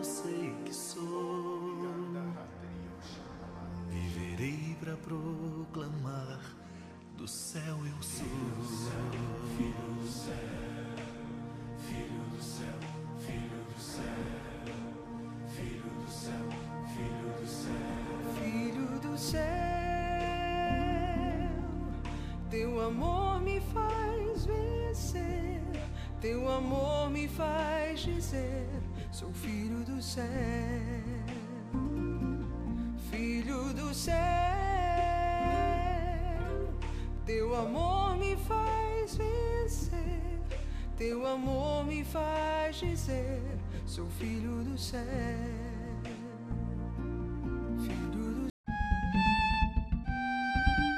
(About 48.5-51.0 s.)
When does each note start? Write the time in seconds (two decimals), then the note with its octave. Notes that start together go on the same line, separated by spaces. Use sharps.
48.68 A3 G#5
48.80 G#3
48.91 G3
49.03 F3
49.14 G3 A5
49.26 G#3
49.38 G#3
49.50 A3
49.62 A3
49.76 A3
49.92 A#3
50.08 B3 G5
50.55 C4
50.66 C#4
50.78 D4